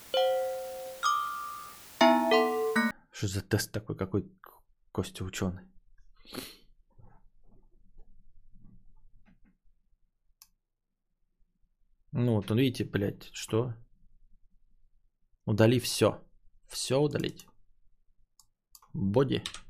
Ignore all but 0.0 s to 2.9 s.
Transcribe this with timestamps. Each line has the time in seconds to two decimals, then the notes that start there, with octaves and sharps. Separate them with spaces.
0.14 C5 F#5
1.03 D6 D#6 F6
2.01 B3 D#4 E4 E5 G#5 A#5
2.31 A4 F#5 C6
2.76 A3 A#3 F#6 A#6 C#7